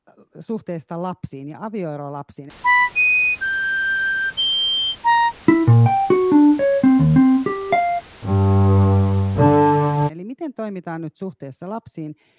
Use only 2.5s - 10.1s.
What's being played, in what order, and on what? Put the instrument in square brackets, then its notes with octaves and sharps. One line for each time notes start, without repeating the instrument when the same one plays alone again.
[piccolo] B5
D#7
G6
G7
A#5
[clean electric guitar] E4
A#2
G5
F#4
D4
C#5
C4
D#2
C4
G4
F5
[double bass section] G2
D3